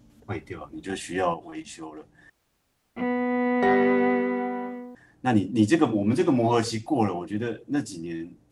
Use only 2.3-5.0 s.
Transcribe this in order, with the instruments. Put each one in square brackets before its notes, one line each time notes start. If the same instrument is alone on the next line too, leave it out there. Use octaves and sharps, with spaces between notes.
[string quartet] B3
[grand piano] G3 F#5 A#6